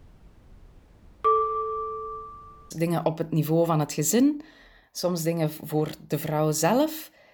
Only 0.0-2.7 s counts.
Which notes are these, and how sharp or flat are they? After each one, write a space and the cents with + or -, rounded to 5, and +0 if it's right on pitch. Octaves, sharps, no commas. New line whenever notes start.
A4 +0 D6 -5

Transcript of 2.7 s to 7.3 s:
dingen op het niveau van het gezin, soms dingen voor de vrouw zelf.